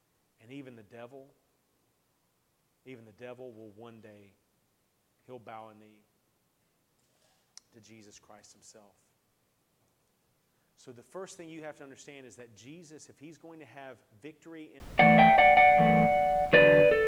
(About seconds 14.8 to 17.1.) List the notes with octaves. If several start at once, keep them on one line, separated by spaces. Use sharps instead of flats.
F#2 E3 A3 D5 F#5
E5 G5
D5 F#5
D5 F#5
F#2 E3 A3
E2 D3 F#3 B4 D5
A4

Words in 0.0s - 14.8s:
And even the devil, even the devil will one day, he'll bow a knee to Jesus Christ himself. So, the first thing you have to understand is that Jesus, if he's going to have victory